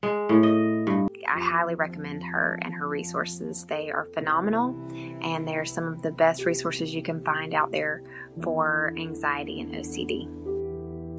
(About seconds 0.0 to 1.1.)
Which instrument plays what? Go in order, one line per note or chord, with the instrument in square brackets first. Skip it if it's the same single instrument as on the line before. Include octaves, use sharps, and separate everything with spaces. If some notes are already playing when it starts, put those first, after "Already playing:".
[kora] G#3
A2
D#5
G2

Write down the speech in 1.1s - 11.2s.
I highly recommend her and her resources. They are phenomenal and they're some of the best resources you can find out there for anxiety and OCD.